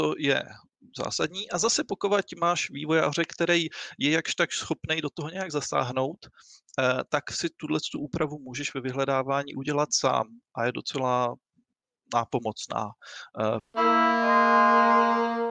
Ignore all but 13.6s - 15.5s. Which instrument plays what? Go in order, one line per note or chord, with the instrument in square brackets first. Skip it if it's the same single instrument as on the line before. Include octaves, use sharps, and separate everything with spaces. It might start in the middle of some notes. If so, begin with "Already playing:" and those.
[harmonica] A#3 [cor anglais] E4
[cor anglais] G#3